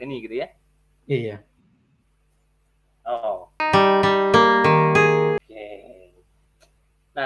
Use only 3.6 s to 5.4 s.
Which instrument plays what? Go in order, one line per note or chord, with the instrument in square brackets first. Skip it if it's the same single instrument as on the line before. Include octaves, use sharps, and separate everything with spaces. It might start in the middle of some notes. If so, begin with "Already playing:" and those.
Already playing: [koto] D#4
G3
G3
A#3
D#3
G#4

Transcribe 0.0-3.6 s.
ini gitu ya? Iya. Oke.